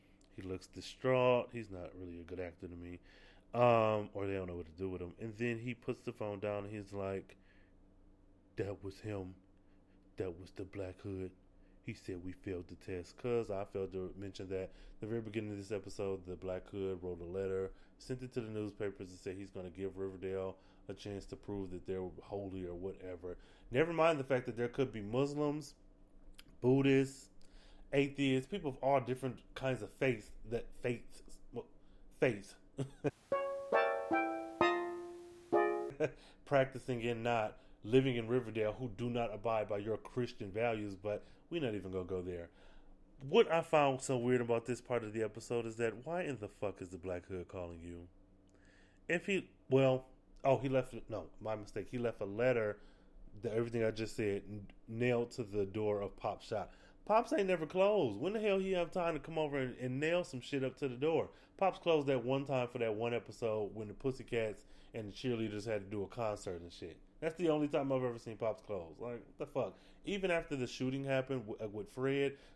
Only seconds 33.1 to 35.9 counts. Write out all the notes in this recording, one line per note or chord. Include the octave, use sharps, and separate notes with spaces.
C#5
A#4 C#5 D5 E5 G5 A5
E4 E5 G5
F4 D#5 A5 A#5 C6 D#6
F4 G#4 D5 D#5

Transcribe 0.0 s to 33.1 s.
He looks distraught. He's not really a good actor to me. Um, or they don't know what to do with him. And then he puts the phone down and he's like, That was him. That was the Black Hood he said we failed the test because I failed to mention that the very beginning of this episode, the Black Hood wrote a letter, sent it to the newspapers, and said he's going to give Riverdale a chance to prove that they're holy or whatever. Never mind the fact that there could be Muslims, Buddhists, atheists, people of all different kinds of faiths that faiths, faith,